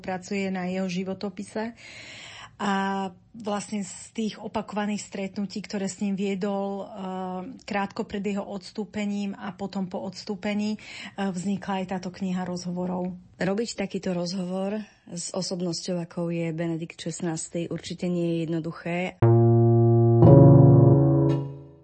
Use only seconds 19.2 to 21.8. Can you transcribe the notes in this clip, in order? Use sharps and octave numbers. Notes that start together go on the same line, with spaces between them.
A#2
E2 C#3